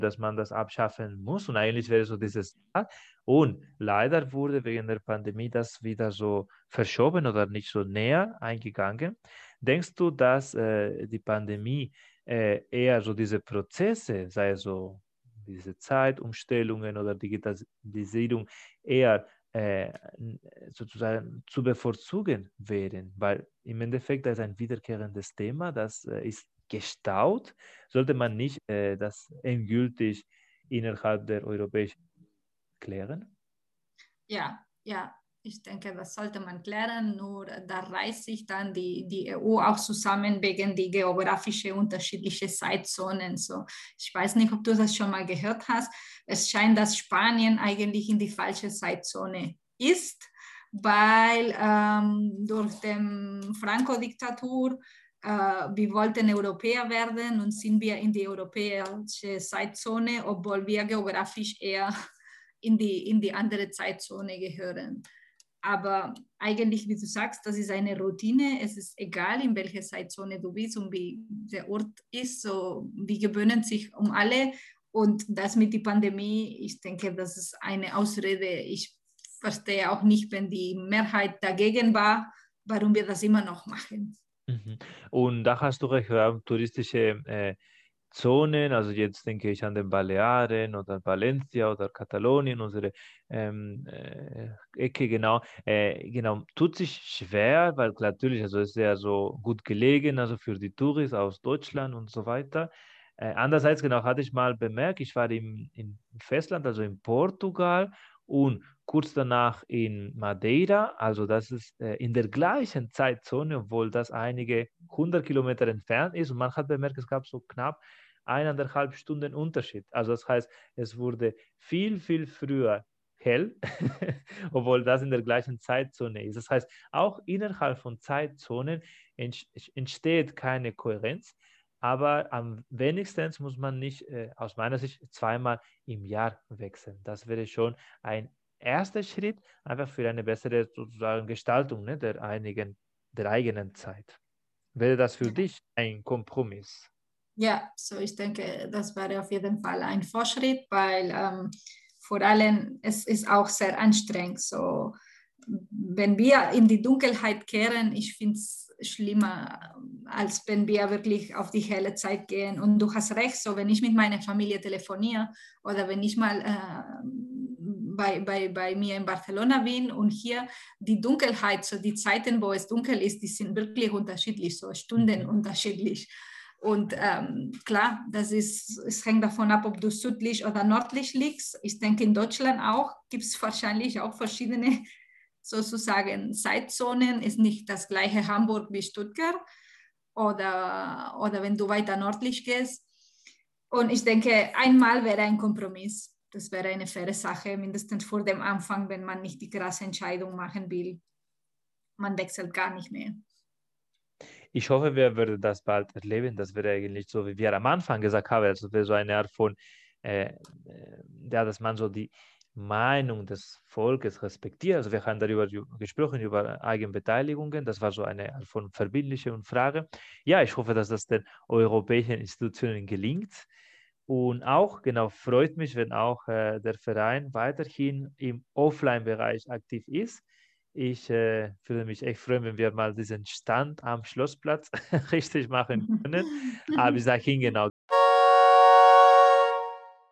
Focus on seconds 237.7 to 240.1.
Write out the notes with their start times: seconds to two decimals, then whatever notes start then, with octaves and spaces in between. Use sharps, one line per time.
237.92 A#4 C#5 F#5 A#5